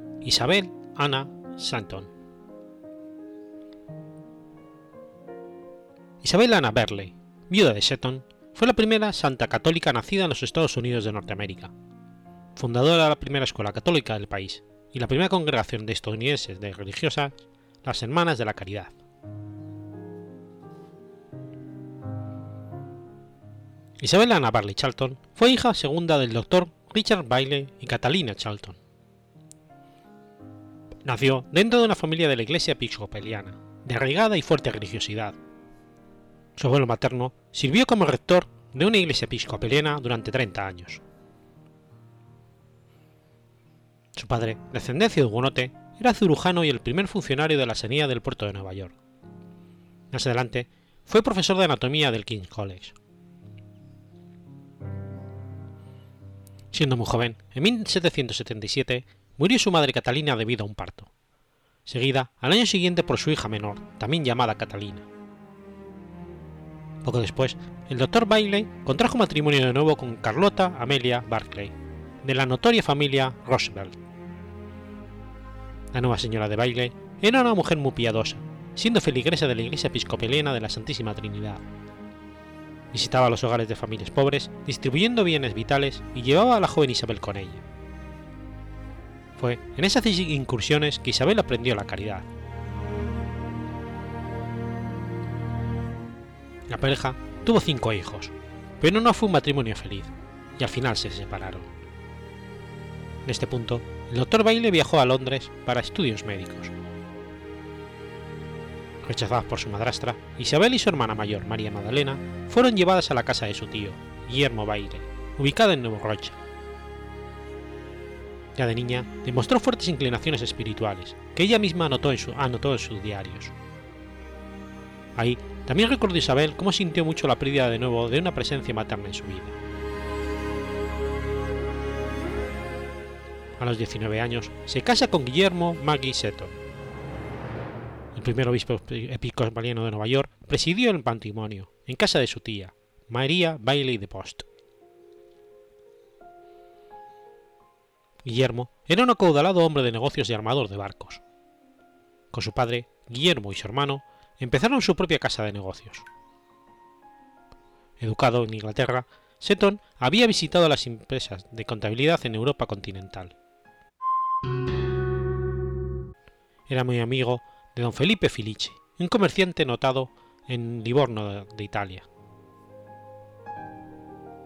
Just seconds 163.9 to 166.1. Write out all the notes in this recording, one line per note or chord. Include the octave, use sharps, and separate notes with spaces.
C6
C3 F#4
C2 G#2 F3